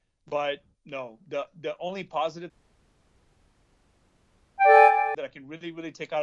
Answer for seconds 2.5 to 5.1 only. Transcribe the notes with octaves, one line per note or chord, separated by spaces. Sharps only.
A4 D5 G5 G#5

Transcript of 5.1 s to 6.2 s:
that I can really really take out